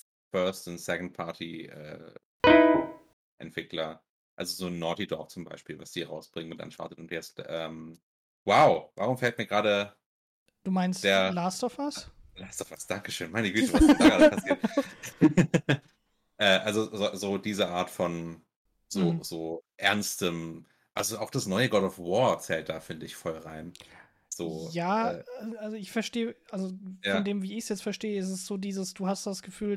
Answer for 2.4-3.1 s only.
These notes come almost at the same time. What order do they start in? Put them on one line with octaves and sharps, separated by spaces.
B4 D#4 E4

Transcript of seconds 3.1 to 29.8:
Entwickler, also so Naughty Dog zum Beispiel, was die rausbringen mit Uncharted und jetzt ähm, Wow, warum fällt mir gerade Du meinst der- Last of Us? Last of Us, Dankeschön. Meine Güte, was ist da gerade passiert? äh, also so, so diese Art von so, Mhm. so ernstem, also auch das neue God of War zählt da, finde ich, voll rein. So, ja, äh, also ich verstehe, also Ja. von dem, wie ich es jetzt verstehe, ist es so dieses, du hast das Gefühl,